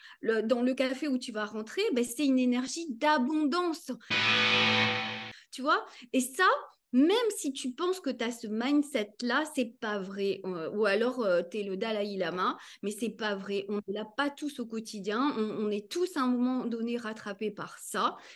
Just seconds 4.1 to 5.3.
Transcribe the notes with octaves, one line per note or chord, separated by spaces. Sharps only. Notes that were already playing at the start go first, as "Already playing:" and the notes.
A2 B4